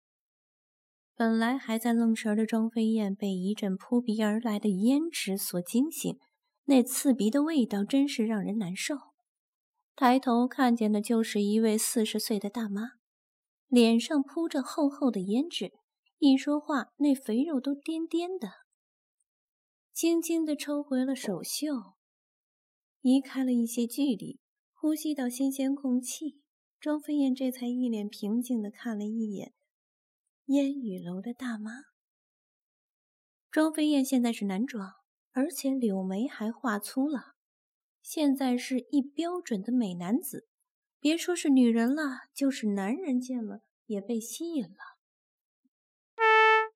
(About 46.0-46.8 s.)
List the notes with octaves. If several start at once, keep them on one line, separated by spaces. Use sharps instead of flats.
A4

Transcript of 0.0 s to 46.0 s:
本来还在愣神的庄飞燕被一阵扑鼻而来的胭脂所惊醒，那刺鼻的味道真是让人难受。抬头看见的就是一位四十岁的大妈，脸上铺着厚厚的胭脂。一说话，那肥肉都颠颠的。轻轻地抽回了手袖，移开了一些距离，呼吸到新鲜空气。庄飞燕这才一脸平静地看了一眼烟雨楼的大妈。庄飞燕现在是男装，而且柳眉还画粗了，现在是一标准的美男子。别说是女人了，就是男人见了也被吸引了。